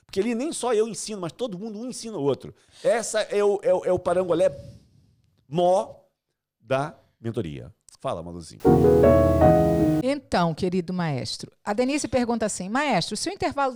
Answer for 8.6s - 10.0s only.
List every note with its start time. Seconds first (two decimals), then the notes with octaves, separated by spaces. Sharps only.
8.65 E1 E2 C#3 E3 F#4 A#4
8.84 G#4 B4
9.03 E1 E2 D#3 C#5 E5
9.41 C#2 C#3 E3 D#5 F#5
9.79 D#3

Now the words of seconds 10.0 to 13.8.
Então, querido maestro, a Denise pergunta assim, maestro, se o intervalo